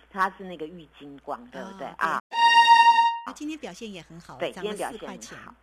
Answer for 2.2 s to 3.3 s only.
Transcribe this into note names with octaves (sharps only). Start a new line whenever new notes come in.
A#5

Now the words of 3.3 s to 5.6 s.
它今天表现也很好，对，今天表现很好。